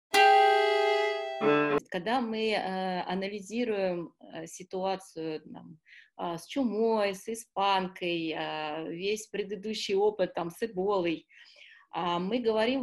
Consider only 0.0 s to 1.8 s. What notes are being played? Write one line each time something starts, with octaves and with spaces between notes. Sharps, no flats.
G4 G#4 E5
D3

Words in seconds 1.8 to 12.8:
есть, когда мы э, анализируем э, ситуацию там, э, с чумой, с испанкой, э, весь предыдущий опыт там, с эболой, мы говорим